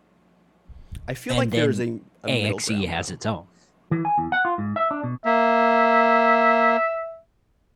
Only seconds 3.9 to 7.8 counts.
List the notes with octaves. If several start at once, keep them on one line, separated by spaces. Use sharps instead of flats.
E3
G#5
E2
F#5
F4
G#2
E5
D4
B2
A#3 E5